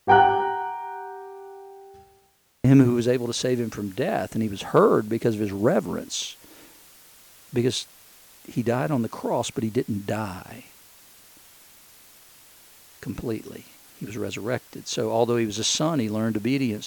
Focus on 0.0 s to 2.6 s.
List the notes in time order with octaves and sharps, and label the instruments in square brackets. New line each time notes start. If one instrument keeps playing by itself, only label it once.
[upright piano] G4 F#5 G5 A#5 F#6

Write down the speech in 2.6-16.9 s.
him who was able to save him from death. And he was heard because of his reverence. Because he died on the cross, but he didn't die completely he was resurrected. So, although he was a son, he learned obedience